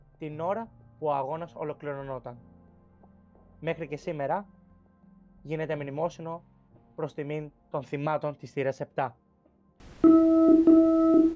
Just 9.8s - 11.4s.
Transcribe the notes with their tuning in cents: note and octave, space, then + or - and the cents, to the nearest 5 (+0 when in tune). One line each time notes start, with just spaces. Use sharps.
E4 -25
E4 -25